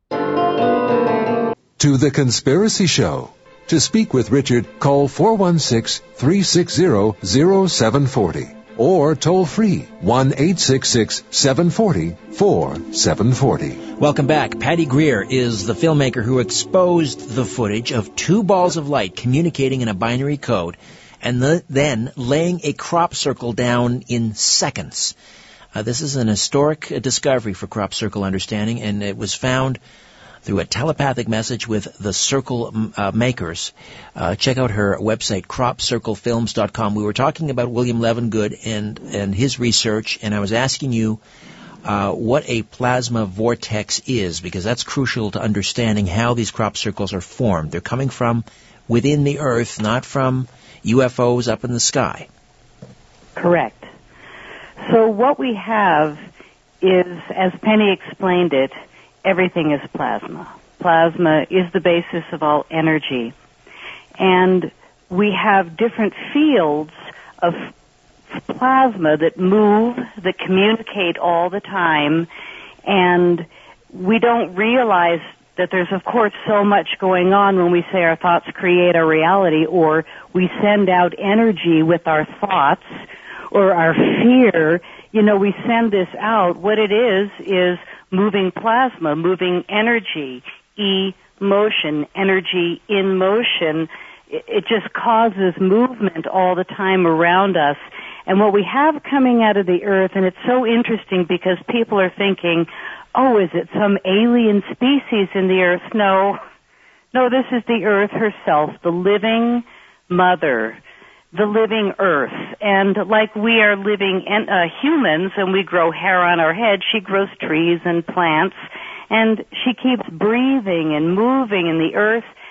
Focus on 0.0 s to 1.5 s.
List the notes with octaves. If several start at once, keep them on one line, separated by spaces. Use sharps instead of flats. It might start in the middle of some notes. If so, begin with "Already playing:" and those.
G2 D3 F3 F4
F4
A#3
B3
G2 D3 F3 A#3
A3
A#3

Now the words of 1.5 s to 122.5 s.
To The Conspiracy Show. To speak with Richard, call 416 360 0740 or toll free 1 866 740 4740. Welcome back. Patty Greer is the filmmaker who exposed the footage of two balls of light communicating in a binary code and the, then laying a crop circle down in seconds. Uh, this is an historic discovery for crop circle understanding and it was found through a telepathic message with the Circle uh, makers. Uh, check out her website, cropcirclefilms.com. We were talking about William Levengood and, and his research, and I was asking you uh, what a plasma vortex is, because that's crucial to understanding how these crop circles are formed. They're coming from within the Earth, not from UFOs up in the sky. Correct. So what we have is, as Penny explained it, everything is plasma. Plasma is the basis of all energy. And we have different fields of plasma that move, that communicate all the time, and we don't realize that there's of course so much going on when we say our thoughts create our reality or we send out energy with our thoughts or our fear. You know, we send this out. What it is, is moving plasma, moving energy, E motion, energy in motion. It just causes movement all the time around us. And what we have coming out of the earth, and it's so interesting because people are thinking, oh, is it some alien species in the earth? No. No, this is the earth herself, the living mother the living earth. And like we are living uh, humans and we grow hair on our head, she grows trees and plants and she keeps breathing and moving and the earth